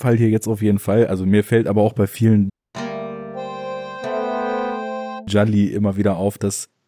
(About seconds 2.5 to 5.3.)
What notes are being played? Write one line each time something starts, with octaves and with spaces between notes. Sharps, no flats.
D2 G3 A#3
C5 G5
A3 B3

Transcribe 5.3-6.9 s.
Jolly immer wieder auf, dass